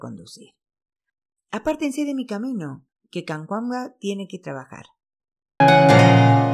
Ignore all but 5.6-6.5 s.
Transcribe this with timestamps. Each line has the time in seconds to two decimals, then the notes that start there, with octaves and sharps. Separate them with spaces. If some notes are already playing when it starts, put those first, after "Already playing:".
Already playing: C#3 E3 G#5
5.68 F#5
5.89 A#2 F3 G#3 F5
5.99 D#5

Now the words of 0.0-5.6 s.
conducir. Apártense de mi camino, que Cancuanga tiene que trabajar.